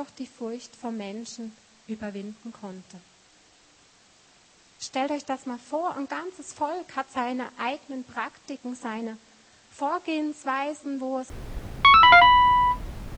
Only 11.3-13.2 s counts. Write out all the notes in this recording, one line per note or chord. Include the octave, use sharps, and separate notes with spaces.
C#6
E6
B5
F5
B5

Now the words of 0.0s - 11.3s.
auch die Furcht vor Menschen überwinden konnte. Stellt euch das mal vor, ein ganzes Volk hat seine eigenen Praktiken, seine Vorgehensweisen, wo es